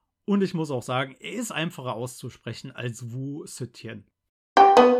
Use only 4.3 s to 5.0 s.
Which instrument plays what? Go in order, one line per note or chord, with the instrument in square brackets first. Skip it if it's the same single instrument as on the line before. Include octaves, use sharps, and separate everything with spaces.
[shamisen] G4
B3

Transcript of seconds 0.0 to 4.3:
Und ich muss auch sagen, er ist einfacher auszusprechen als Wu Zetian.